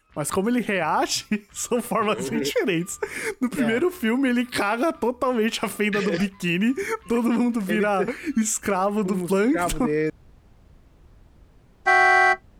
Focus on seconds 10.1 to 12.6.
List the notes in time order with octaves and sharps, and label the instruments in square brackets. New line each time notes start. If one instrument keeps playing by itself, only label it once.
[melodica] F#4 E5 G5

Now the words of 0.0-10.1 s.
Mas como ele reage, são formas bem diferentes. No primeiro filme, ele caga totalmente a fenda do biquíni, todo mundo vira escravo do Um Plankton